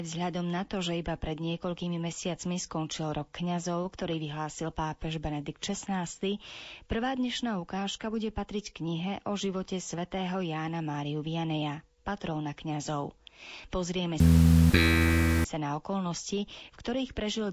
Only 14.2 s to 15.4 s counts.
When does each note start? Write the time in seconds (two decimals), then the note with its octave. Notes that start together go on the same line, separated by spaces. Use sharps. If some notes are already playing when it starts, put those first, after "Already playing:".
Already playing: E2
14.73 E2